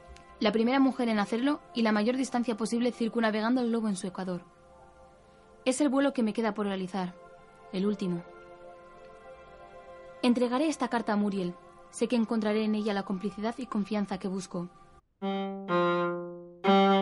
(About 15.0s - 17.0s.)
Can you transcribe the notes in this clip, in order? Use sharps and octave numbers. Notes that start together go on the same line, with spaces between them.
G3
F3
G3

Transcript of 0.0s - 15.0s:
La primera mujer en hacerlo y la mayor distancia posible circunavegando el globo en su ecuador. Es el vuelo que me queda por realizar, el último. Entregaré esta carta a Muriel. Sé que encontraré en ella la complicidad y confianza que busco.